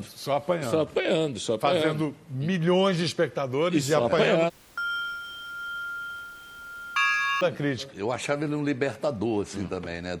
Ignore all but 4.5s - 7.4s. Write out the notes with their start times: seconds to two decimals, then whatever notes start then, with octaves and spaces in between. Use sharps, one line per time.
4.78 F6
6.96 C#6 D#6 G#6 D7 E7 F7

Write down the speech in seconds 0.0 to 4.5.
Só apanhando. Só apanhando, só apanhando. Fazendo milhões de espectadores Isso, e apanhando apanhando.